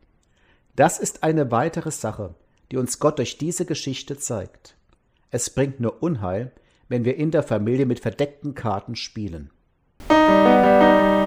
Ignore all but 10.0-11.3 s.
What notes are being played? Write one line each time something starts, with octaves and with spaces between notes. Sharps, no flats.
D#4
G3
B3
G3
D#4
G3